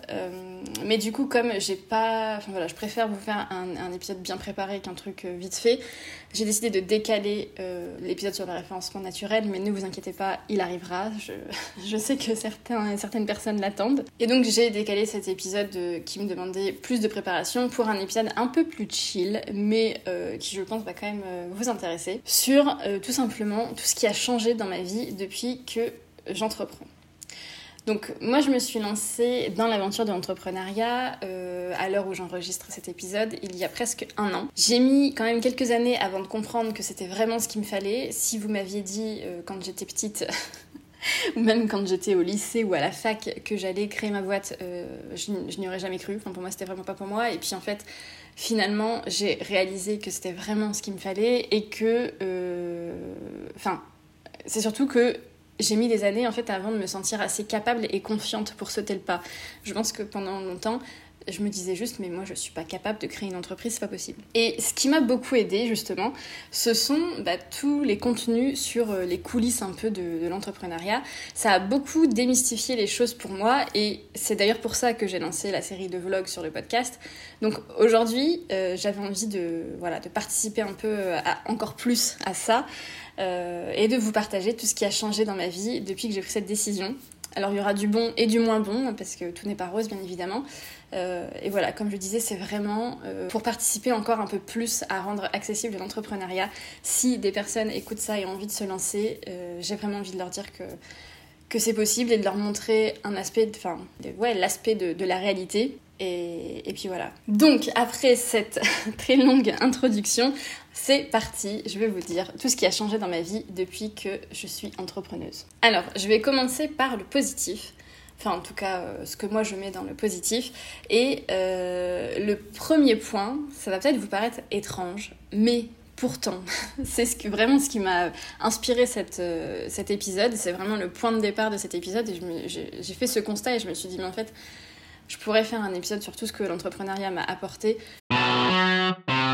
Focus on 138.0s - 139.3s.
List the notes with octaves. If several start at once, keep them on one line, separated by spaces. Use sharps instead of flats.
B2 A4
F#3
C3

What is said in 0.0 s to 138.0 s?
Euh, mais du coup, comme j'ai pas. Enfin voilà, je préfère vous faire un, épisode bien préparé qu'un truc euh, vite fait, j'ai décidé de décaler euh, l'épisode sur le référencement naturel, mais ne vous inquiétez pas, il arrivera. Je, je sais que certaines personnes l'attendent. Et donc, j'ai décalé cet épisode qui me demandait plus de préparation pour un épisode un peu plus chill, mais qui, je pense, va quand même vous intéresser, sur tout simplement tout ce qui a changé dans ma vie depuis que j'entreprends. Donc moi je me suis lancée dans l'aventure de l'entrepreneuriat euh, à l'heure où j'enregistre cet épisode il y a presque un an. J'ai mis quand même quelques années avant de comprendre que c'était vraiment ce qu'il me fallait. Si vous m'aviez dit euh, quand j'étais petite ou même quand j'étais au lycée ou à la fac que j'allais créer ma boîte, euh, je, n'y aurais jamais cru. Enfin, pour moi, c'était vraiment pas pour moi. Et puis en fait, finalement, j'ai réalisé que c'était vraiment ce qu'il me fallait et que, enfin, c'est surtout que j'ai mis des années en fait avant de me sentir assez capable et confiante pour sauter le pas. Je pense que pendant longtemps, je me disais juste mais moi je suis pas capable de créer une entreprise, c'est pas possible. Et ce qui m'a beaucoup aidé justement, ce sont bah, tous les contenus sur euh, les coulisses un peu de, l'entrepreneuriat. Ça a beaucoup démystifié les choses pour moi et c'est d'ailleurs pour ça que j'ai lancé la série de vlogs sur le podcast. Donc aujourd'hui, euh, j'avais envie de voilà de participer un peu euh, encore plus à ça. Euh, et de vous partager tout ce qui a changé dans ma vie depuis que j'ai pris cette décision. Alors il y aura du bon et du moins bon, parce que tout n'est pas rose bien évidemment. Euh, et voilà, comme je disais, c'est vraiment euh, pour participer encore un peu plus à rendre accessible l'entrepreneuriat. Si des personnes écoutent ça et ont envie de se lancer, j'ai vraiment envie de leur dire que, que c'est possible et de leur montrer un aspect, enfin, ouais, l'aspect de, la réalité. Et, et, puis voilà. Donc, après cette très longue introduction, c'est parti, je vais vous dire tout ce qui a changé dans ma vie depuis que je suis entrepreneuse. Alors, je vais commencer par le positif. Enfin, en tout cas, euh, ce que moi je mets dans le positif. Et euh, le premier point, ça va peut-être vous paraître étrange, mais pourtant, c'est vraiment ce qui m'a inspiré euh, cet épisode. C'est vraiment le point de départ de cet épisode. Et j'ai fait ce constat et je me suis dit, mais en fait, je pourrais faire un épisode sur tout ce que l'entrepreneuriat m'a apporté,